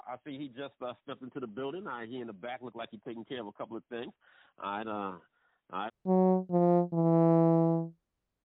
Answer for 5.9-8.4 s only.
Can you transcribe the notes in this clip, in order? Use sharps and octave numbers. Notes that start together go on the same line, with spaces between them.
F#3
F3
E3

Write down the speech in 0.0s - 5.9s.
I see he just uh, stepped into the building. All right, he in the back look like he's taking care of a couple of things. All right, uh, all right.